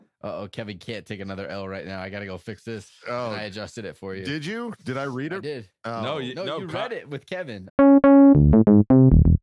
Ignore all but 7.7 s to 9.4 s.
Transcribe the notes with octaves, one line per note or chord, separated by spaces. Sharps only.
C#4
C#4
D2
A2
G#2
C3
D#1
E1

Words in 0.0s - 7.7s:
oh, Kevin can't take another L right now. I got to go fix this. Oh. And I adjusted it for you. Did you? Did I read it? I did. Oh. No, you- No, no, you Kyle- read it with Kevin.